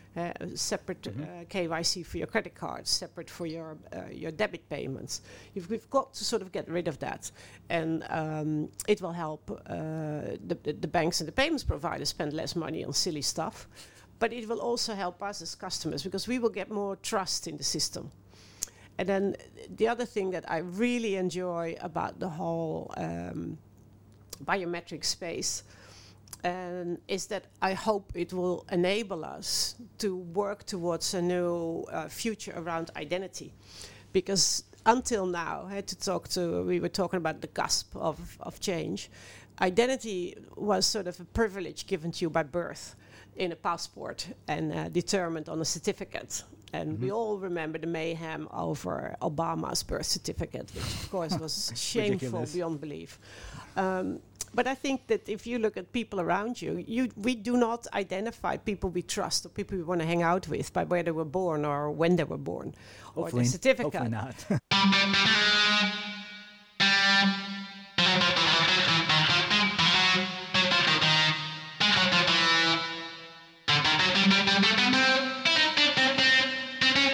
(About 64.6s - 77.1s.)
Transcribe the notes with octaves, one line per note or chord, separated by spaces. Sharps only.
G3
G3
G3
A3
G#3
G3
F3
F#3
F3
E3
D#3
E3
F#3
E3
D#3
F3
G#3
E3
F3
F#3
F#3
F3
D#3
D#3
G#3
F#3
F3
E3
D3
D#3
F#3
G3
G3
G3
A3
B3
C4
E4
D#4
D4
C4
C4
C4
C#4